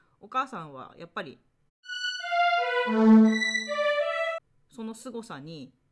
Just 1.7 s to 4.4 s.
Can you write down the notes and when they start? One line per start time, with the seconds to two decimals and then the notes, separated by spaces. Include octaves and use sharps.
1.82 F#6
2.18 F5
2.56 B4
2.85 A3
3.21 B6
3.65 D5
3.98 E5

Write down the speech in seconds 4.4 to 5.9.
その凄さに